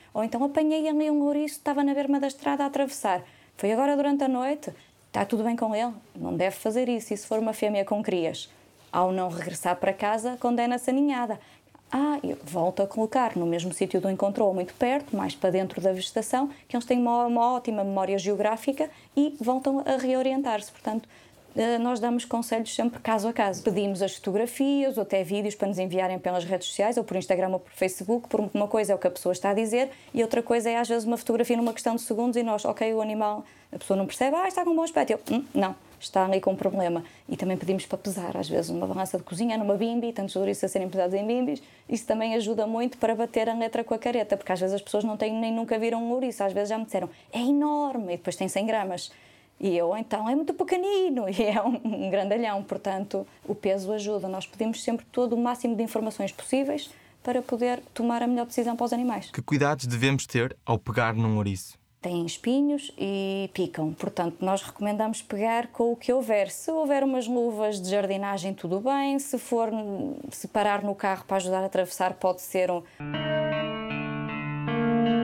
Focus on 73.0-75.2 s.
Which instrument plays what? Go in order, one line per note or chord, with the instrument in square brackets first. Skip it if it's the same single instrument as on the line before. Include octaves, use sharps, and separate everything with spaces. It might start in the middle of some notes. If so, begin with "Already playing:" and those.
Already playing: [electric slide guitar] D3
[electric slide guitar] A3 [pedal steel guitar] D#4
[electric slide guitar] A3
D3
D3
[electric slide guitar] A3 [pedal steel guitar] A#3
[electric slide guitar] A3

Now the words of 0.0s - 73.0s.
Ou então apanhei ali um ouriço, estava na berma da estrada a atravessar. Foi agora durante a noite, está tudo bem com ele? Não deve fazer isso, e se for uma fêmea com crias? Ao não regressar para casa, condena-se a ninhada. Ah, volta a colocar no mesmo sítio do encontro ou muito perto, mais para dentro da vegetação, que eles têm uma, uma ótima memória geográfica e voltam a reorientar-se. Portanto, eh, nós damos conselhos sempre caso a caso. Pedimos as fotografias ou até vídeos para nos enviarem pelas redes sociais ou por Instagram ou por Facebook, por uma coisa é o que a pessoa está a dizer e outra coisa é às vezes uma fotografia numa questão de segundos e nós, ok, o animal, a pessoa não percebe, ah, está com um bom aspecto. Eu, hum, não, está ali com um problema. E também pedimos para pesar, às vezes, numa balança de cozinha, numa bimbi, tantos ouriços a serem pesados em bimbis. Isso também ajuda muito para bater a letra com a careta, porque às vezes as pessoas não têm nem nunca viram um ouriço, às vezes já me disseram, é enorme, e depois tem 100 gramas. E eu, então, é muito pequenino e é um, um grandalhão, portanto, o peso ajuda. Nós pedimos sempre todo o máximo de informações possíveis para poder tomar a melhor decisão para os animais. Que cuidados devemos ter ao pegar num ouriço? Têm espinhos e picam. Portanto, nós recomendamos pegar com o que houver. Se houver umas luvas de jardinagem, tudo bem. Se for se parar no carro para ajudar a atravessar, pode ser um,